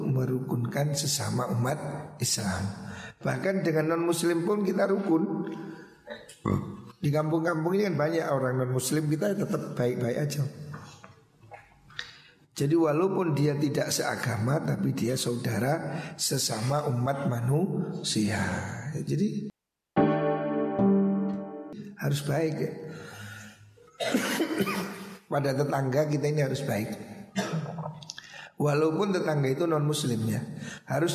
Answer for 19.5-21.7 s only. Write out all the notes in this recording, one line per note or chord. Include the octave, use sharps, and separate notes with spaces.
D#3 A3 D4 G4
G3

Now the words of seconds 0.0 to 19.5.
merukunkan sesama umat Islam. Bahkan dengan non muslim pun kita rukun. Di kampung-kampung ini kan banyak orang non muslim kita tetap baik-baik aja. Jadi walaupun dia tidak seagama tapi dia saudara sesama umat manusia. Jadi